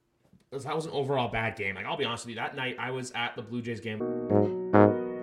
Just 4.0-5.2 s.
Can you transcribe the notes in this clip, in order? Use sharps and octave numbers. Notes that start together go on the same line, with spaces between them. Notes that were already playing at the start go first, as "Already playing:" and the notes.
Already playing: B2 A#3 D#4 F#4
G#2 F#3
G#2 B3 F#4 A#4 D#5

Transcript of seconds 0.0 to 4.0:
that was an overall bad game. Like I'll be honest with you, that night I was at the Blue Jays game,